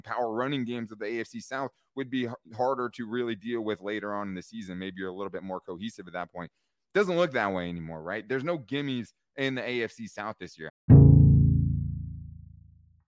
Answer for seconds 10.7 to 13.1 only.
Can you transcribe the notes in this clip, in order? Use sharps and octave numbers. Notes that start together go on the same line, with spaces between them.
A1 E2 C#3